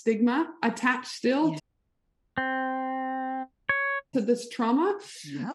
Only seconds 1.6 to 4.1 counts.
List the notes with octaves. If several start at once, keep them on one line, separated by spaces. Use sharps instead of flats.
C4
C#5